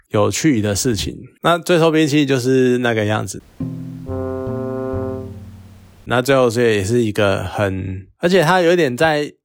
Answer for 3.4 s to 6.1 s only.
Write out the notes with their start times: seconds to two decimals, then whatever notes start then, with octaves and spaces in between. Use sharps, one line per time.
3.60 B2 E3 C4
4.08 F#2 C3
4.46 A#2 A#3
4.93 F#2 A2